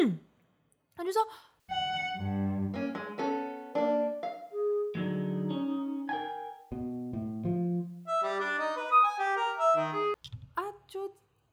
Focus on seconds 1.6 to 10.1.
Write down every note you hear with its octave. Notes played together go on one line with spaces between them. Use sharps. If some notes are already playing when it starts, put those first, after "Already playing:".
F#5
G2
A#3 C#4
G#3
B3 C#4 A4
A#3 D4
F5
G#4
D3 F#3 G#3 D#4
C#4
A#4 G5 G#5
B2
A2
F3
E5
G3
D4
D#4
B4
D#6
G#5
G4
A#4
E5
D#3
G#4